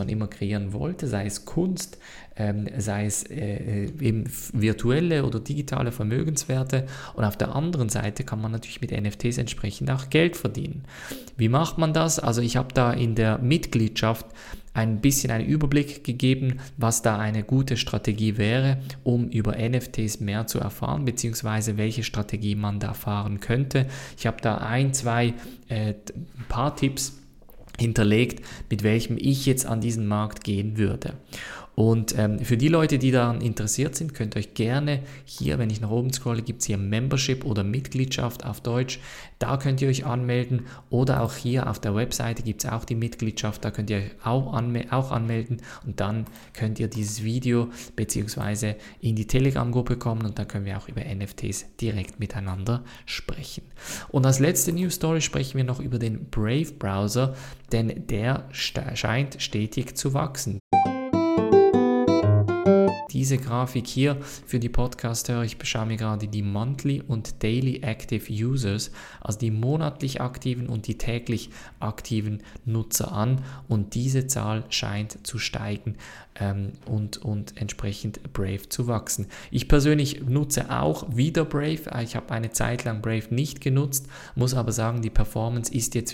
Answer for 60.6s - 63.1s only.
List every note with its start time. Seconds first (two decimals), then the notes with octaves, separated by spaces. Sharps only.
60.73 G5
60.85 C4
61.13 E4
61.37 A3
61.52 G4
61.73 B3
62.08 E4
62.22 G#2
62.48 F4
62.66 G3
62.87 A5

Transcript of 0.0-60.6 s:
man immer kreieren wollte, sei es Kunst, ähm, sei es äh, eben virtuelle oder digitale Vermögenswerte. Und auf der anderen Seite kann man natürlich mit NFTs entsprechend auch Geld verdienen. Wie macht man das? Also ich habe da in der Mitgliedschaft ein bisschen einen Überblick gegeben, was da eine gute Strategie wäre, um über NFTs mehr zu erfahren, beziehungsweise welche Strategie man da fahren könnte. Ich habe da ein, zwei, äh, paar Tipps hinterlegt, mit welchem ich jetzt an diesen Markt gehen würde. Und ähm, für die Leute, die daran interessiert sind, könnt ihr euch gerne hier, wenn ich nach oben scrolle, gibt es hier Membership oder Mitgliedschaft auf Deutsch. Da könnt ihr euch anmelden oder auch hier auf der Webseite gibt es auch die Mitgliedschaft, da könnt ihr euch auch, anme auch anmelden und dann könnt ihr dieses Video beziehungsweise in die Telegram-Gruppe kommen und dann können wir auch über NFTs direkt miteinander sprechen. Und als letzte News Story sprechen wir noch über den Brave Browser, denn der scheint stetig zu wachsen.